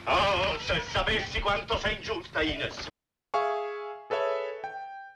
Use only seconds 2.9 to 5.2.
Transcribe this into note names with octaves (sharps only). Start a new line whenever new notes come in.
G#4 E5 F5 G#5 C#6
G#4 A4 B4 C#5 E5
G5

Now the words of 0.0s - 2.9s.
Oh, se sapessi quanto sei ingiusta, Ines.